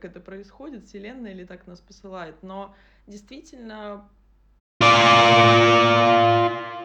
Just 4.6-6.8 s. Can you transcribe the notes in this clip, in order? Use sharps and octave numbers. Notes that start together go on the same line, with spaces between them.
F4 D5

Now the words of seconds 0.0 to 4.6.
это происходит, вселенная или так нас посылает, но действительно